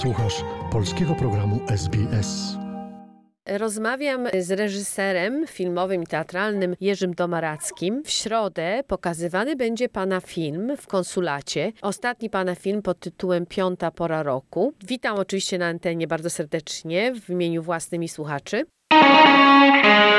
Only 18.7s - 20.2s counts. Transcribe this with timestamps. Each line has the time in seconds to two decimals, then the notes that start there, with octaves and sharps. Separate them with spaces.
18.92 D#4
19.02 C#4
19.14 D#4
19.27 C#4
19.84 G#3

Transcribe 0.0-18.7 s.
Słuchasz polskiego programu SBS. Rozmawiam z reżyserem filmowym i teatralnym Jerzym Domarackim. W środę pokazywany będzie pana film w konsulacie. Ostatni pana film pod tytułem Piąta pora roku. Witam oczywiście na antenie bardzo serdecznie w imieniu własnym i słuchaczy.